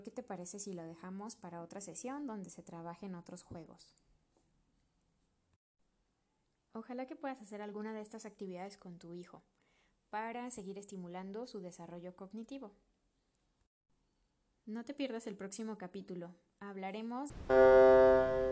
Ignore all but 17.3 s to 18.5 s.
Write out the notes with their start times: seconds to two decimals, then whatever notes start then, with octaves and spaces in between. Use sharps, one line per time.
17.50 C3